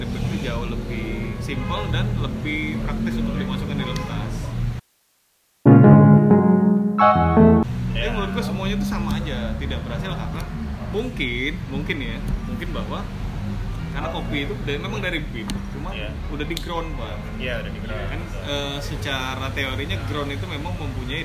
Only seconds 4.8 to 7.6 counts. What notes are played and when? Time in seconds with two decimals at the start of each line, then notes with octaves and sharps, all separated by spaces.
5.66 A#2 C#3 G#3 B3 C#4 F4
5.84 G#2 D3 G#3
6.30 F#3 G#3
6.98 D#5 F#5 G#5 C#6 E6
7.15 E2
7.37 E2 A3